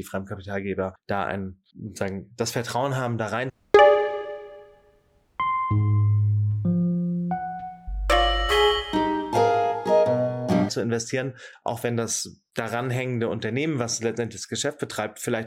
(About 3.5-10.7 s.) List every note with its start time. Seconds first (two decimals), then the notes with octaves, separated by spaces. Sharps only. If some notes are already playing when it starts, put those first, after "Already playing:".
3.74 G#4 D5
5.40 C6
5.71 G#2
6.65 F3
7.31 F#5
7.87 G1
8.10 F4 C#5 D5 E6 A#6 F#7
8.50 A#1 G#4 C#6 B6 G7
8.93 D#4 G4
9.33 G#4 A#4 D5 F5 G#5 A5
9.86 G#4 A#4 D#5
10.06 B2
10.48 G2 B2 F#3 G3